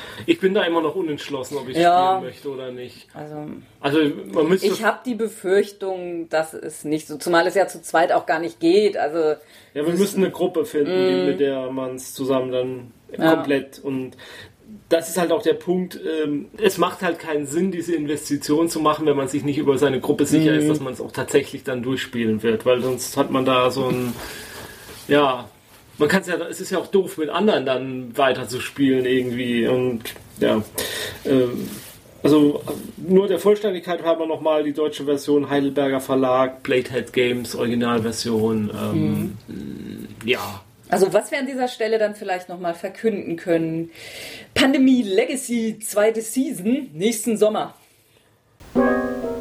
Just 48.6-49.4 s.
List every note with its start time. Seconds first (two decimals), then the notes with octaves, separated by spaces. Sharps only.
48.76 B3 C4 G4 G#4 C5 C#5
48.87 G4 D#5
49.23 A#4 E5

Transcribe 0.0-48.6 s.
Ich bin da immer noch unentschlossen, ob ich Ja. spielen möchte oder nicht. Also Also man müsste ich habe die Befürchtung, dass es nicht so, zumal es ja zu zweit auch gar nicht geht. Also Ja, wir müssen eine Gruppe finden, die- mit der man es zusammen dann. Ja. komplett und das ist halt auch der Punkt. Ähm, es macht halt keinen Sinn, diese Investition zu machen, wenn man sich nicht über seine Gruppe sicher Mhm. ist, dass man es auch tatsächlich dann durchspielen wird, weil sonst hat man da so ein, ja, man kann es ja, es ist ja auch doof, mit anderen dann weiter zu spielen irgendwie und ja. Ähm, also nur der Vollständigkeit halber nochmal die deutsche Version Heidelberger Verlag, Bladehead Games, Originalversion. Ähm, Ja, Also was wir an dieser Stelle dann vielleicht nochmal verkünden können. Pandemie Legacy zweite Season nächsten Sommer.